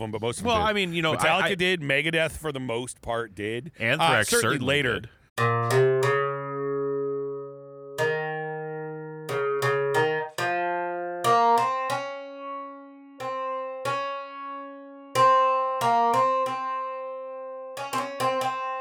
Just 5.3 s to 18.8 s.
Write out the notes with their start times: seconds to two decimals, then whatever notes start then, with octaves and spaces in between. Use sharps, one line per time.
5.38 A#2
5.71 C3
6.03 C#3
7.98 D#3
9.29 C#3
9.62 C#3
9.95 D#3
10.38 F3
11.24 A#3
11.58 C4
11.90 C#4
13.20 C4
13.85 C#4
15.15 C4
15.81 A#3
16.14 C4
16.46 C4
17.77 C#4
17.93 C4
17.98 C#4
18.20 C4
18.41 C4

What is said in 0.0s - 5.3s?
them, but most of them. Well, did. I mean, you know, Metallica I- I- did. Megadeth, for the most part, did. Anthrax Uh, certainly, certainly later. did.